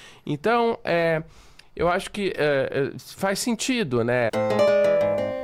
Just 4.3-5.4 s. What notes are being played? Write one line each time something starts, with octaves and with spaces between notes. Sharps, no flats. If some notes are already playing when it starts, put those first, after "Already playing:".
A2 C5
G#3
D5
G#3
E3
G#2
C4